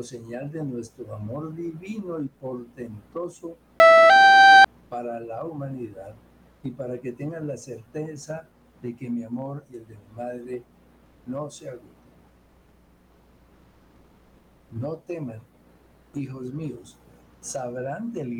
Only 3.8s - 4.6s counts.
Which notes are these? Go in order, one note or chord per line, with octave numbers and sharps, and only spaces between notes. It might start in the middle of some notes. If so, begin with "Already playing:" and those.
Already playing: E5
G5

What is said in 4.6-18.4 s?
para la humanidad y para que tengan la certeza de que mi amor y el de mi madre no se agoten. No teman hijos míos, sabrán del